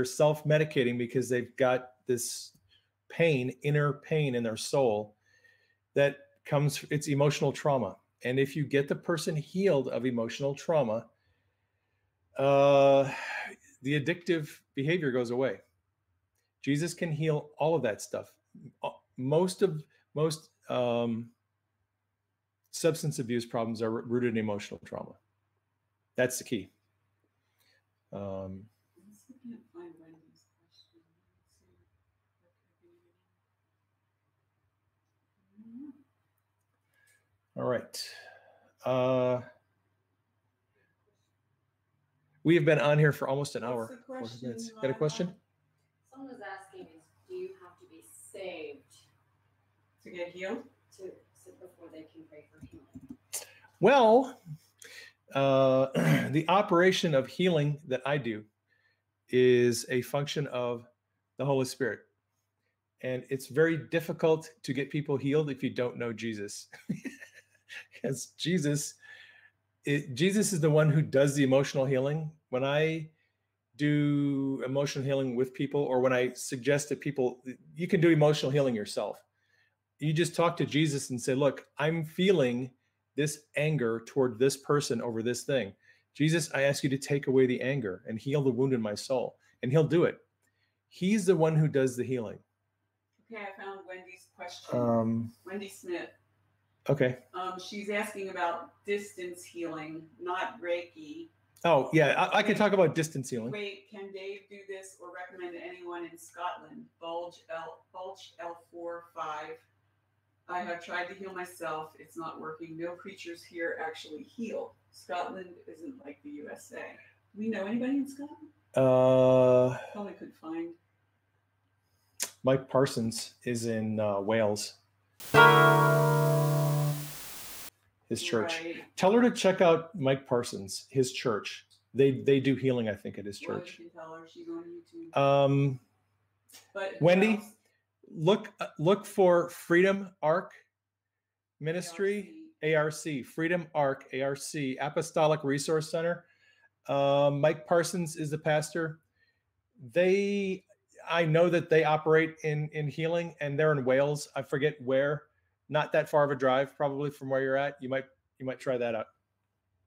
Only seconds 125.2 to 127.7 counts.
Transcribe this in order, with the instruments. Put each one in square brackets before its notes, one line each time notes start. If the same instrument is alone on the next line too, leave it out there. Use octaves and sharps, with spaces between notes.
[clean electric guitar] D3 F#4 [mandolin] A3 E4 A#4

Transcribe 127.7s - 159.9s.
His church. Right. Tell her to check out Mike Parsons, his church. They they do healing, I think, at his Well, church. can tell her she's on YouTube. Um, But Wendy? else? look look for Freedom Arc Ministry, ARC, Freedom Arc, ARC, Apostolic Resource Center. Um, Mike Parsons is the pastor. They, I know that they operate in in healing, and they're in Wales. I forget where. Not that far of a drive, probably from where you're at. You might you might try that out.